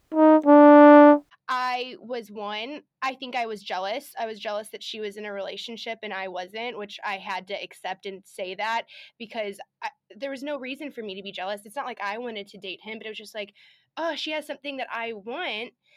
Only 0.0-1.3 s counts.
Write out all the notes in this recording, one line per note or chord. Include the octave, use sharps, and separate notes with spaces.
D#4
D4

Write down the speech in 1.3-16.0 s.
I was one I think I was jealous. I was jealous that she was in a relationship and I wasn't which I had to accept and say that because I, there was no reason for me to be jealous. It's not like I wanted to date him but it was just like oh she has something that i want